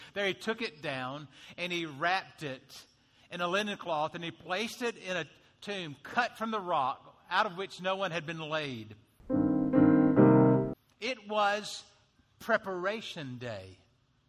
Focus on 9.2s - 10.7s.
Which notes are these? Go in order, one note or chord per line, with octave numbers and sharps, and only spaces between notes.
G2 D#3 C4
G2 D#3 C4
C3 D#3 G3 A#3